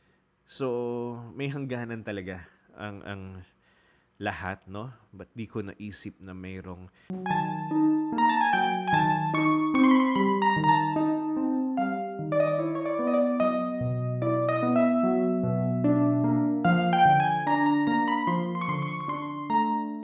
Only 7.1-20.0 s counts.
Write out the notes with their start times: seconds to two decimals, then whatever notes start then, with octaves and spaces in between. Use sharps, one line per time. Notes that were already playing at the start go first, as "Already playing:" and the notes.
Already playing: F#3
7.26 G#5
7.30 D#3 A5
7.71 D#4
8.12 A#3
8.18 A#5
8.29 A5
8.41 G#5
8.53 F#3 G5
8.88 G#5
8.93 D#3 A5
9.34 D#4 C#6
9.74 C4 C#6
9.84 C6
9.91 B5
10.00 C6
10.15 G3 B5
10.42 A#5
10.56 D#3
10.64 A#5
10.69 A5
10.96 D#4
11.36 C4
11.77 G3 F5
12.19 D#3
12.32 D5
12.40 D#5
12.47 D5
12.58 E4 C#5
12.75 C#5
12.86 D5
12.99 B3
13.07 D#5
13.14 D5
13.40 F#3 D#5
13.81 B2
14.22 E4 D5
14.49 D#5
14.63 B3
14.76 E5
15.03 F#3
15.43 B2
15.84 D4
16.24 A#3
16.65 F3 F5
16.93 G5
17.05 D3
17.20 G#5
17.47 D4 A#5
17.66 A#5
17.87 A#3 A#5
18.08 B5
18.27 F3 C6
18.55 C6
18.61 C#6
18.68 D3 C6
18.82 C#6
19.00 C#6
19.08 D4 C6
19.50 A3 A#5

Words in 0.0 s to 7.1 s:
So, may hangganan talaga ang ang lahat, no? But di ko naisip na mayroong